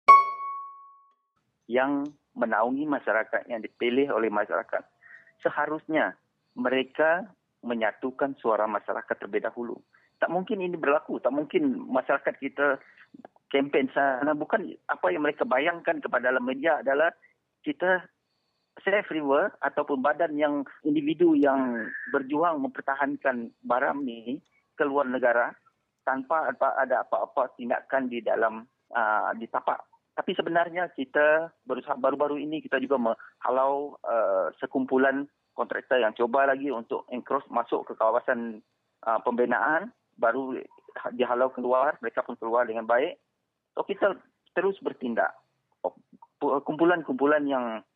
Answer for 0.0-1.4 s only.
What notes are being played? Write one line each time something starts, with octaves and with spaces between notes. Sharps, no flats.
C#6